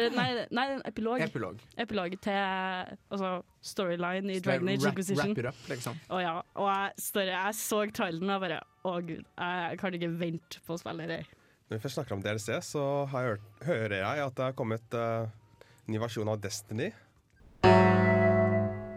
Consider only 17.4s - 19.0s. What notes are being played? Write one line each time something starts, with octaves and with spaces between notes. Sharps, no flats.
G#2 F#3 F#4 E5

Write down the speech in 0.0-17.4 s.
Eller, nei, nei, en epilog. Epilog. epilog til altså, storyline i Så Dragon Age wrap, Inquisition. wrap it up, liksom. Å ja, og jeg, står, jeg så traileren og bare Å gud, jeg kan ikke vente på å spille det. Når vi først snakker om DLC, så har jeg hørt, hører jeg at det har kommet uh, ny versjon av Destiny.